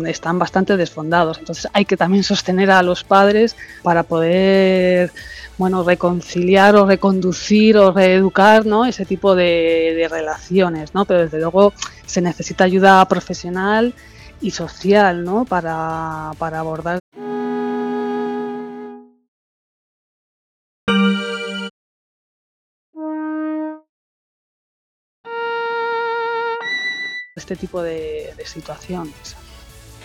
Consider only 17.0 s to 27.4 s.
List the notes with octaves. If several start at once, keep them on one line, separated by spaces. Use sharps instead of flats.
B3 G#4
G3 A#4 F6 D7 F#7
D#4
A#4
B6